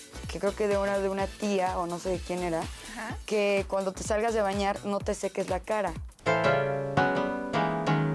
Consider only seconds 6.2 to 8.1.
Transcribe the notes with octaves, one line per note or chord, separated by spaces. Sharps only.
A2 E3 E4 A4 C5 F5
C#3 G3 C#4 F4 E5 G5
F#3 G#3 B3 C#4 F#4
G3 B3
E3 G#3 A#3 B3 D#4
D#3 F#3 G#3 C#4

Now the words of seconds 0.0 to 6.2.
que creo que de una, de una tía, o no sé de quién era, Ajá. que cuando te salgas de bañar no te seques la cara.